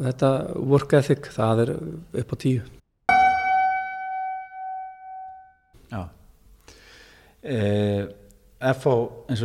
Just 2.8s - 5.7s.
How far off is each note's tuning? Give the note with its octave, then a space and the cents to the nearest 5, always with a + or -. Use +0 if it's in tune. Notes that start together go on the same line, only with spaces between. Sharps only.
F#5 +35